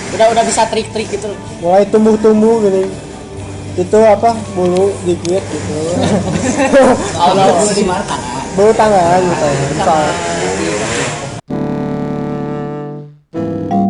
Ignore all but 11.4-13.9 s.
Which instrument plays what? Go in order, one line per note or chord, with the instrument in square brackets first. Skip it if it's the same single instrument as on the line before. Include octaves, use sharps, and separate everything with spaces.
[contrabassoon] D1 [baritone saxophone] D3 [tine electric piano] G3 B3 E4
[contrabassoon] D#1 [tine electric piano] G#2 A#3 E4 [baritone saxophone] E3
[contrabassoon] C#2 [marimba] G3 F5